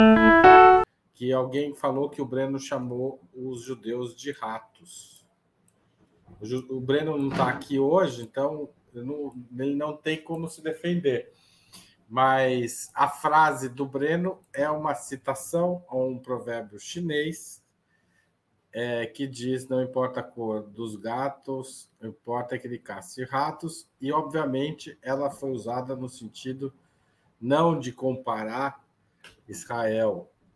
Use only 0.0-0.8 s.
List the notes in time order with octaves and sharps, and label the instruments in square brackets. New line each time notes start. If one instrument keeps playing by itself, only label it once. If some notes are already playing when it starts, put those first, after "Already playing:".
Already playing: [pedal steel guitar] A3
E4
[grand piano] F#4 [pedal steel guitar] A4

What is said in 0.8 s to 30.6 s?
que alguém falou que o Breno chamou os judeus de ratos. O, Breno não está aqui hoje, então não, ele não tem como se defender. Mas a frase do Breno é uma citação a um provérbio chinês é, que diz: não importa a cor dos gatos, importa que ele casse ratos, e obviamente ela foi usada no sentido não de comparar Israel,